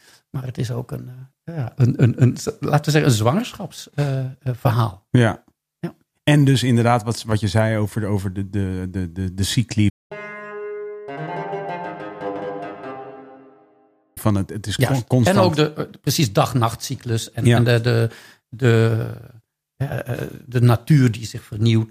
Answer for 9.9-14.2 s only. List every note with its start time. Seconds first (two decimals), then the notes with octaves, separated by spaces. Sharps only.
10.11 G#3
11.08 C#3
11.17 D#3
11.28 F3
11.36 G3
11.52 G3
11.69 F3
11.84 G#2
12.00 G#2
12.21 G2
12.36 G#2
12.42 G2
12.62 G#2
12.83 C3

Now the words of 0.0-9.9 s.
Maar het is ook een, eh, ja, een, een, een, laten we zeggen, een zwangerschapsverhaal. Ja. Ja. En dus inderdaad, wat, wat je zei over de, over de, de, de, de, de cycli